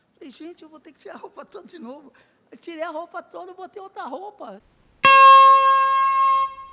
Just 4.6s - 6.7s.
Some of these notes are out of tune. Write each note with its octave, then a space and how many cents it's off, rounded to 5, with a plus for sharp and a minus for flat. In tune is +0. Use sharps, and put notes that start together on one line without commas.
C#5 -45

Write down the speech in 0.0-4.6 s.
Falei, gente, eu vou ter que tirar a roupa toda de novo. Eu tirei a roupa toda, botei outra roupa.